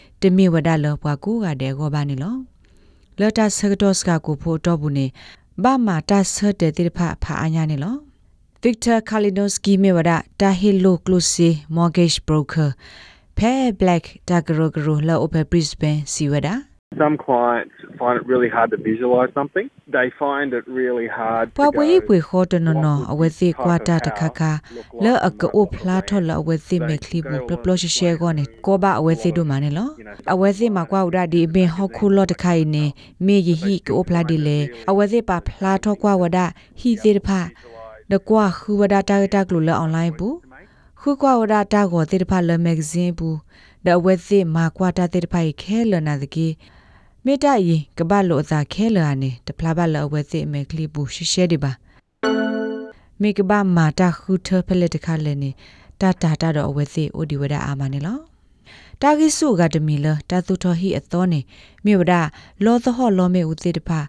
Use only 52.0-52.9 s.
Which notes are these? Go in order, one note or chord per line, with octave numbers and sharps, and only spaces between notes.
A3 C4 F#6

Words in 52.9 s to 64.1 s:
မေကဘမာတာခုထဖလက်တခါလဲနေတာတာတာတော့အဝဲသိအိုဒီဝဒအာမနေလောတာဂိစုကတမီလတာသူတော်ဟိအတော်နေမြေဝဒလောသဟောလောမေဦးတေတဖ